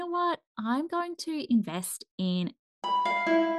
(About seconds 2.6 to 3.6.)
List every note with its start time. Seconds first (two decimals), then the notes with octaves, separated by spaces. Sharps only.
2.84 B5
3.05 F5
3.26 E4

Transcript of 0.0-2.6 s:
what, I'm going to invest in